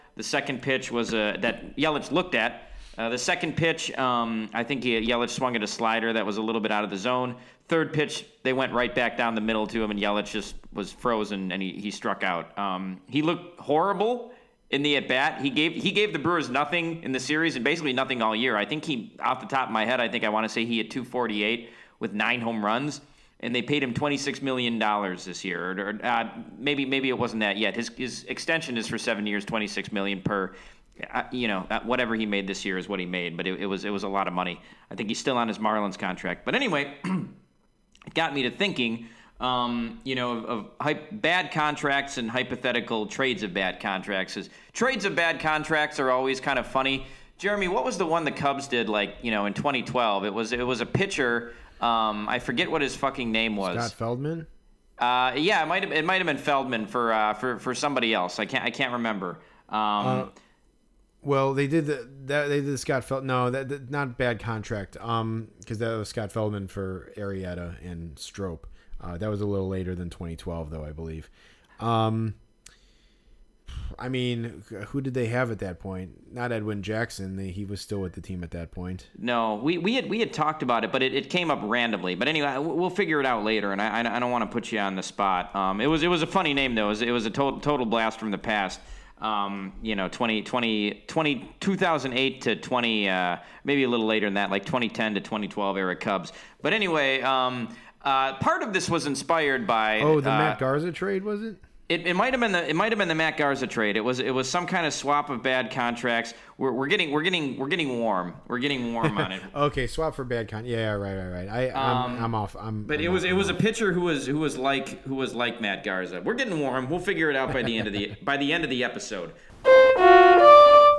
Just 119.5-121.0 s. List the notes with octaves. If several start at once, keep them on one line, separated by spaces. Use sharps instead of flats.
C5
F4 F#4
D5 D6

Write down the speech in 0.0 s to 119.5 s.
The second pitch was uh, that Yelich looked at. Uh, the second pitch, um, I think he, Yelich swung at a slider that was a little bit out of the zone. Third pitch, they went right back down the middle to him, and Yelich just was frozen and he, he struck out. Um, he looked horrible in the at bat. He gave he gave the Brewers nothing in the series and basically nothing all year. I think he, off the top of my head, I think I want to say he had 248 with nine home runs, and they paid him 26 million dollars this year. Or, or, uh, maybe maybe it wasn't that yet. His his extension is for seven years, 26 million per. Uh, you know, uh, whatever he made this year is what he made, but it, it was it was a lot of money. I think he's still on his Marlins contract. But anyway, got me to thinking, um, you know, of, of hy- bad contracts and hypothetical trades of bad contracts. Is trades of bad contracts are always kind of funny. Jeremy, what was the one the Cubs did like you know in 2012? It was it was a pitcher. Um, I forget what his fucking name was. Scott Feldman. Uh, yeah, it might have it might have been Feldman for uh, for for somebody else. I can't I can't remember. Um, Well, they did the that they did the Scott Feld. No, that, that not bad contract. Um, because that was Scott Feldman for Arrieta and Strop. Uh, that was a little later than 2012, though I believe. Um, I mean, who did they have at that point? Not Edwin Jackson. He was still with the team at that point. No, we, we had we had talked about it, but it, it came up randomly. But anyway, we'll we'll figure it out later, and I, I don't want to put you on the spot. Um, it was it was a funny name though. It was, it was a total total blast from the past. Um, you know, 20, 20, 20, 2008 to 20, uh, maybe a little later than that, like 2010 to 2012 era Cubs. But anyway, um, uh, part of this was inspired by. Oh, the uh, Matt Garza trade was it? It, it might have been the it might have been the Matt Garza trade. It was it was some kind of swap of bad contracts. We're, we're getting we're getting we're getting warm. We're getting warm on it. Okay, swap for bad con. Yeah, right, right, right. I, I'm, I'm off. I'm. Um, But I'm it was off. it was a pitcher who was who was like who was like Matt Garza. We're getting warm. We'll figure it out by the end of the by the end of the episode.